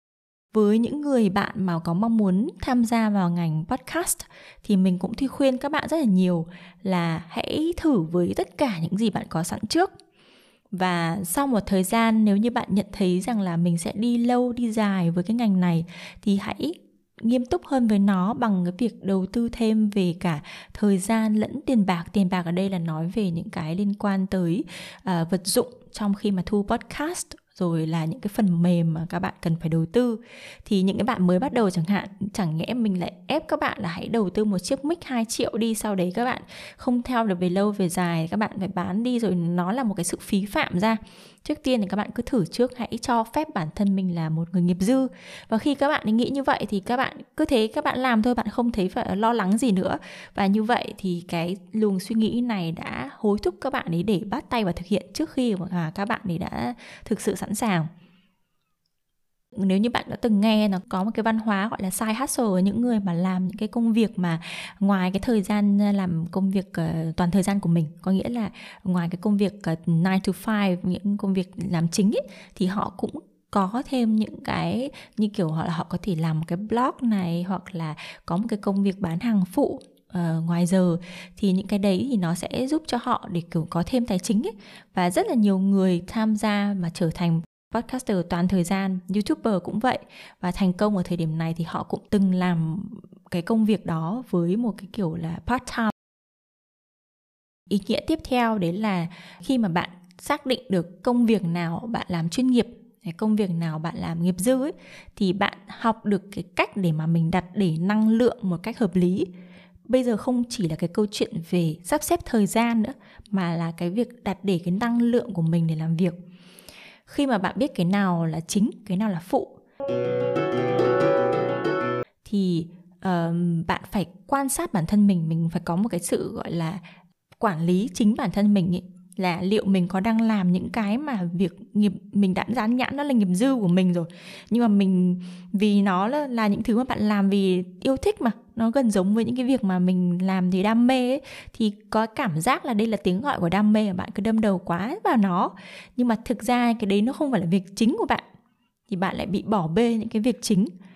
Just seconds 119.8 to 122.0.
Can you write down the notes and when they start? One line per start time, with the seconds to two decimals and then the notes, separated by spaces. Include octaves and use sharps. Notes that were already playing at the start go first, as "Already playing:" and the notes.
Already playing: C#4
119.88 B2
120.04 F#3
120.20 C#4
120.36 E4 F#4 A4
120.52 B2
120.57 G4
120.68 F#3
120.79 F#4 A4
120.85 C#4
121.00 E4 G4 B4
121.17 B2
121.32 F#3 F#4 A4
121.49 C#4
121.64 E4 F#4 A4
121.81 B2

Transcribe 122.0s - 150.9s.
thì uh, bạn phải quan sát bản thân mình mình phải có một cái sự gọi là quản lý chính bản thân mình ấy là liệu mình có đang làm những cái mà việc nghiệp mình đã dán nhãn nó là nghiệp dư của mình rồi. Nhưng mà mình vì nó là, là những thứ mà bạn làm vì yêu thích mà nó gần giống với những cái việc mà mình làm thì đam mê ấy, thì có cảm giác là đây là tiếng gọi của đam mê và bạn cứ đâm đầu quá vào nó. Nhưng mà thực ra cái đấy nó không phải là việc chính của bạn thì bạn lại bị bỏ bê những cái việc chính.